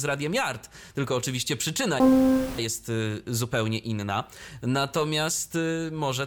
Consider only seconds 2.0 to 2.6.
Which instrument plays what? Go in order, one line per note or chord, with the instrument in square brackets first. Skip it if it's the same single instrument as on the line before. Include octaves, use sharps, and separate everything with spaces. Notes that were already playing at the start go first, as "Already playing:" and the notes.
Already playing: [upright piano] C4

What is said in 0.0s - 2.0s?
Radiem Yard. Tylko oczywiście przyczyna